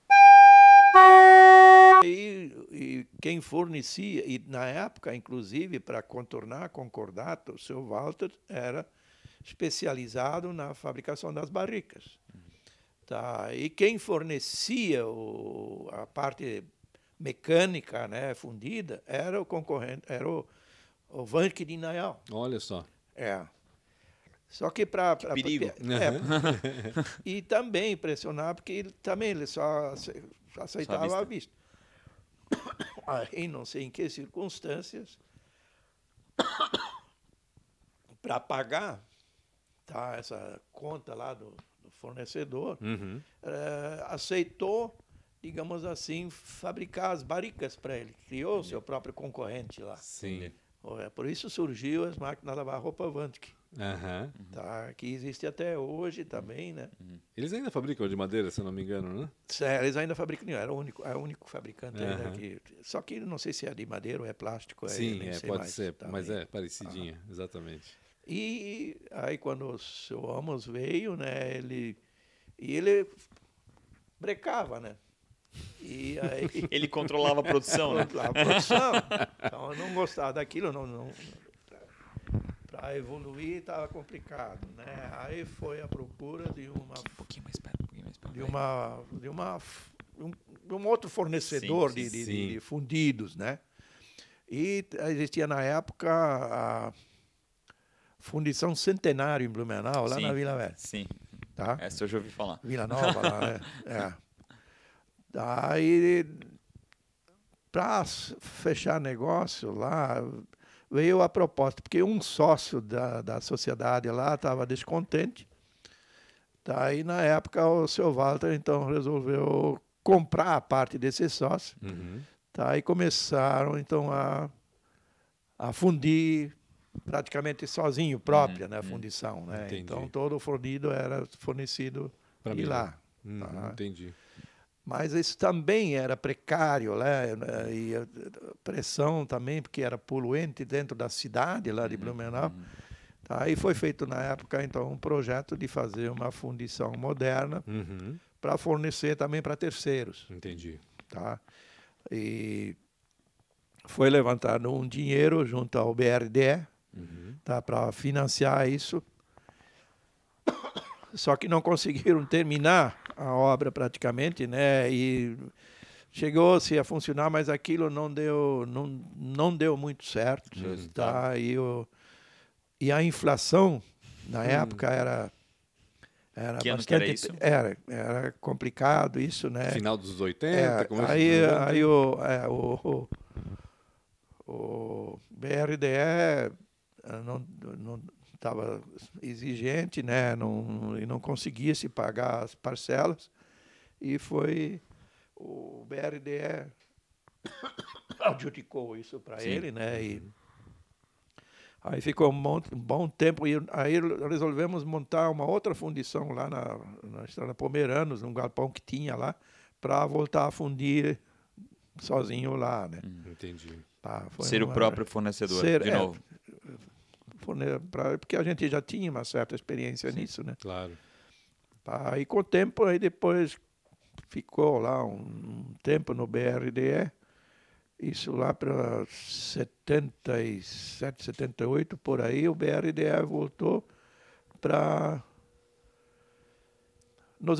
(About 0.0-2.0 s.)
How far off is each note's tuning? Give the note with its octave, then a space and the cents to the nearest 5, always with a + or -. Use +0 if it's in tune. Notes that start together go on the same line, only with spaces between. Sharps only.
G5 +35
F#4 +30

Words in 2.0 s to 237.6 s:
e, e, quem fornecia, e na época, inclusive, para contornar a concordata, o seu Walter era especializado na fabricação das barricas. Uhum. Tá, e quem fornecia o, a parte mecânica né, fundida era o concorrente, era o, o Vanke de Nayal. Olha só. É. Só que para. Perigo. é, e também impressionar, porque ele também ele só aceitava só a vista. Aí não sei em que circunstâncias, para pagar tá, essa conta lá do, do fornecedor, uhum. é, aceitou, digamos assim, fabricar as barricas para ele. Criou o seu próprio concorrente lá. Sim. É, por isso surgiu as máquinas de lavar roupa Vantic. Uhum. Tá, que existe até hoje também, né? Uhum. Eles ainda fabricam de madeira, se eu não me engano, né? É, eles ainda fabricam, era o único, é o único fabricante uhum. ainda que, só que não sei se é de madeira ou é plástico. Sim, é, pode mais, ser, também. mas é parecidinha, exatamente. E aí quando o seu Amos veio, né, ele e ele brecava, né? E aí, ele controlava a produção, né? Controlava a produção. Então eu não gostava daquilo, não, não para evoluir estava complicado, né? Aí foi a procura de uma um pouquinho mais perto, um pouquinho mais perto. De uma de uma um, um outro fornecedor sim, de, de, sim. de, fundidos, né? E existia na época a Fundição Centenário em Blumenau, lá sim, na Vila Velha. Sim. Tá? Essa eu já ouvi falar. Vila Nova lá, né? É. Daí para fechar negócio lá, veio a proposta, porque um sócio da, da sociedade lá estava descontente. Tá, e na época o seu Walter então resolveu comprar a parte desse sócio. Uhum. Tá, e começaram então a, a fundir praticamente sozinho, própria, uhum. né, a fundição. Né? Então todo o fornido era fornecido de lá. Uhum, tá? Entendi mas isso também era precário, né? E a pressão também, porque era poluente dentro da cidade lá de uhum, Blumenau. Uhum. Tá? E foi feito na época, então, um projeto de fazer uma fundição moderna uhum. para fornecer também para terceiros. Entendi. Tá? E foi levantado um dinheiro junto ao BRDE Uhum. tá, para financiar isso. Só que não conseguiram terminar a obra praticamente, né? E chegou-se a funcionar, mas aquilo não deu, não, não deu muito certo, Justo. tá? E, o, e a inflação na época era era Que era bastante isso? era, era complicado isso, né? Final dos 80, É, começo aí, dos 90. aí o, é, o, o, o BRDE não não estava exigente, né? Não, e não conseguia se pagar as parcelas e foi o BRDE adjudicou isso para ele, né? E aí ficou um, monte- um bom tempo e aí resolvemos montar uma outra fundição lá na, na estrada Pomeranos, num galpão que tinha lá, para voltar a fundir sozinho lá, né? Entendi. Tá, Ser o uma- próprio fornecedor, Ser- de é, novo. Forne- pra- porque a gente já tinha uma certa experiência nisso, né? Claro. Tá, e com o tempo, aí depois ficou lá um, um tempo no BRDE, isso lá para 77, 78, por aí, o BRDE voltou para nos